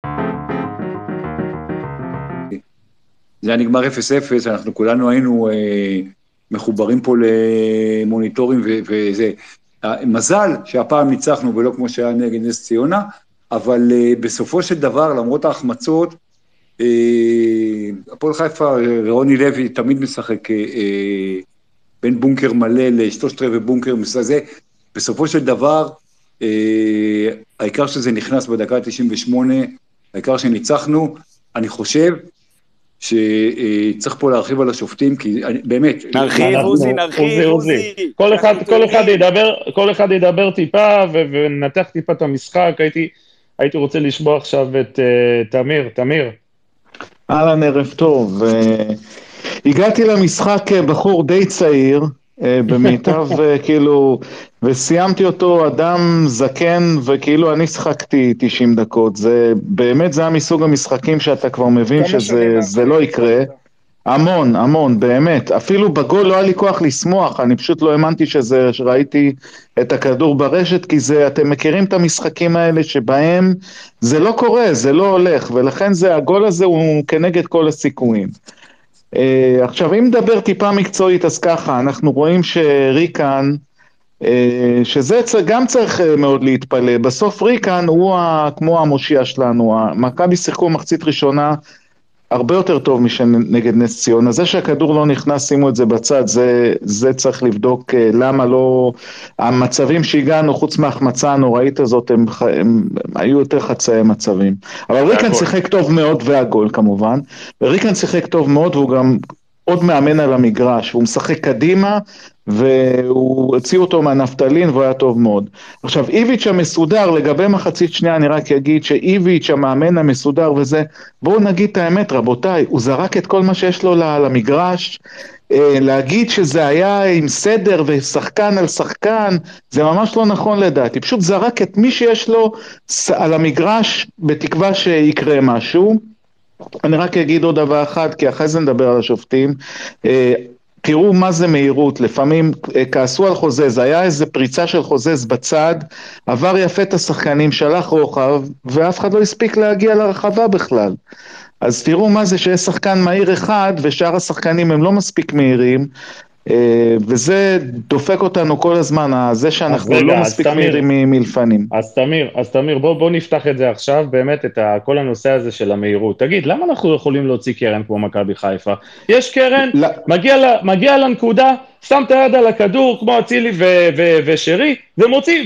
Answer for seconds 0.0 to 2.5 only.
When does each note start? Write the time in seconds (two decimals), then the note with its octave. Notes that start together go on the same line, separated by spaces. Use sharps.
0.04 D2
0.18 C#3 F3 A3 C4
0.34 D2
0.49 C#3 F3 A3 C4
0.63 G#2
0.79 D#3 F#3
0.94 G#2
1.08 D#3 F#3
1.24 D#2
1.38 D#3 F#3
1.53 D#2
1.69 D#3 F#3
1.83 C#2
1.99 C3 F3
2.14 C#2
2.29 C3 F3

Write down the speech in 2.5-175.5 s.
זה היה נגמר 0-0, אנחנו כולנו היינו אה, מחוברים פה למוניטורים ו- וזה. מזל שהפעם ניצחנו ולא כמו שהיה נגד נס ציונה, אבל אה, בסופו של דבר, למרות ההחמצות, אה, הפועל חיפה, רוני לוי תמיד משחק אה, אה, בין בונקר מלא לשלושת רבעי בונקר מסזה. בסופו של דבר, אה, העיקר שזה נכנס בדקה ה-98, העיקר שניצחנו. אני חושב שצריך פה להרחיב על השופטים, כי אני, באמת... נרחיב, עוזי, נרחיב, עוזי. כל אחד, כל אחד ידבר, כל אחד ידבר טיפה וננתח טיפה את המשחק. הייתי, הייתי רוצה לשמוע עכשיו את uh, תמיר. תמיר. אהלן, ערב טוב. Uh, הגעתי למשחק בחור די צעיר, במיטב, uh, כאילו, וסיימתי אותו אדם זקן, וכאילו אני שחקתי 90 דקות. זה באמת, זה היה מסוג המשחקים שאתה כבר מבין שזה לא יקרה. המון, המון, באמת. אפילו בגול לא היה לי כוח לשמוח, אני פשוט לא האמנתי שזה, שראיתי את הכדור ברשת, כי זה, אתם מכירים את המשחקים האלה שבהם זה לא קורה, זה לא הולך, ולכן זה, הגול הזה הוא כנגד כל הסיכויים. אה, עכשיו, אם נדבר טיפה מקצועית, אז ככה, אנחנו רואים שריקן, אה, שזה גם צריך אה, מאוד להתפלא, בסוף ריקן הוא כמו המושיע שלנו, מכבי שיחקו מחצית ראשונה הרבה יותר טוב משנגד נס ציונה. זה שהכדור לא נכנס, שימו את זה בצד, זה, זה צריך לבדוק אה, למה לא... המצבים שהגענו, חוץ מההחמצה הנוראית הזאת, הם, הם, הם היו יותר חצאי מצבים. אבל ריקן. שיחק טוב מאוד, והגול כמובן, וריקן שיחק טוב מאוד, והוא גם עוד מאמן על המגרש, והוא משחק קדימה, והוא הוציא אותו מהנפטלין והוא היה טוב מאוד. עכשיו איביץ' המסודר, לגבי מחצית שנייה אני רק אגיד שאיביץ' המאמן המסודר וזה, בואו נגיד את האמת רבותיי, הוא זרק את כל מה שיש לו למגרש, אה, להגיד שזה היה עם סדר ושחקן על שחקן, זה ממש לא נכון לדעתי, פשוט זרק את מי שיש לו על המגרש בתקווה שיקרה משהו. אני רק אגיד עוד דבר אחד, כי אחרי זה נדבר על השופטים. אה, תראו מה זה מהירות, לפעמים אה, כעסו על חוזז, היה איזה פריצה של חוזז בצד, עבר יפה את השחקנים, שלח רוחב, ואף אחד לא הספיק להגיע לרחבה בכלל. אז תראו מה זה שיש שחקן מהיר אחד, ושאר השחקנים הם לא מספיק מהירים, וזה דופק אותנו כל הזמן, זה שאנחנו רגע, לא מספיק. מהירים מלפנים. אז תמיר, אז תמיר, בוא, בוא נפתח את זה עכשיו, באמת, את ה, כל הנושא הזה של המהירות. תגיד, למה אנחנו לא יכולים להוציא קרן כמו מכבי חיפה? יש קרן, לא. מגיע, לה, מגיע לנקודה, שם את היד על הכדור, כמו אצילי ו- ו- ושרי, ומוציא,